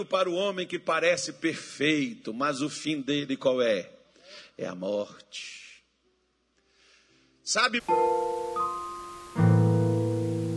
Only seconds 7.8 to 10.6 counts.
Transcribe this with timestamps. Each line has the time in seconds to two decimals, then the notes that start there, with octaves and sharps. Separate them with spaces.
7.89 F4 A#4 B4 A5
8.56 C6 D#6
9.35 A2 E3 A#3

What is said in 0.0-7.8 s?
para o homem que parece perfeito, mas o fim dele qual é? É a morte. Sabe